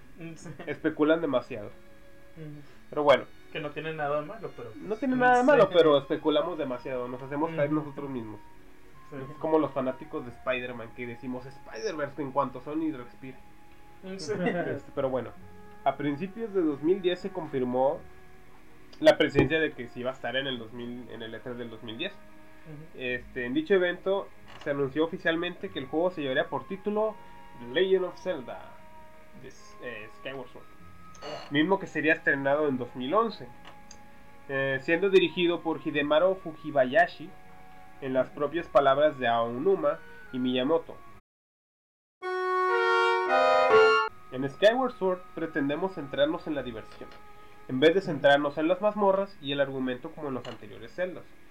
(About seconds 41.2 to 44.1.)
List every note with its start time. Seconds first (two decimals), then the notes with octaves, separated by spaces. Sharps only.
42.22 F#4 C#6
42.70 A#4
43.28 C4 B4 D#5 F5
43.70 A4 C#6 F6